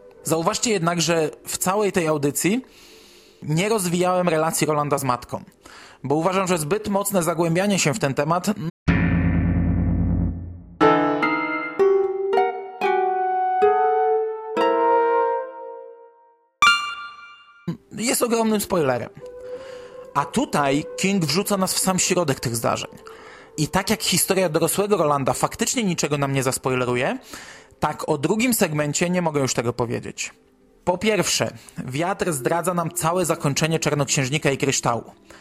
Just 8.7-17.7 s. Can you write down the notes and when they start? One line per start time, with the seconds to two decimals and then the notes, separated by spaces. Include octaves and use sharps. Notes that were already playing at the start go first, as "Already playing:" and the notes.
8.88 A1 F2 G#2 C#3
10.81 D3 E3 E4 A4 D#5
11.22 D#4 E6 F6 C7
11.79 F#4 G4
12.33 A#4 F#5
12.81 F#4 G4 F#5 G#5
13.62 G#4 A4
14.57 E4 A#4 C5 A#5
16.62 D6 F6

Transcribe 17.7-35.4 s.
jest ogromnym spoilerem. A tutaj King wrzuca nas w sam środek tych zdarzeń. I tak jak historia dorosłego Rolanda faktycznie niczego nam nie zaspoileruje, tak o drugim segmencie nie mogę już tego powiedzieć. Po pierwsze, wiatr zdradza nam całe zakończenie Czarnoksiężnika i Kryształu.